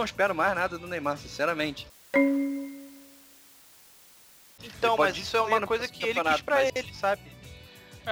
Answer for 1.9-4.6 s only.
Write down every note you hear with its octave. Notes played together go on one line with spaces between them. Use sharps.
C#4 C#5